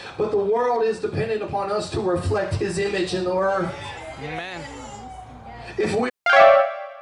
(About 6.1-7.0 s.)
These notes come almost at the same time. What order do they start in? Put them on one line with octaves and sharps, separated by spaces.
F5 G5 C#5 E5 D5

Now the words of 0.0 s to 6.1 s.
but the world is dependent upon us to reflect His image in the earth. Amen. If we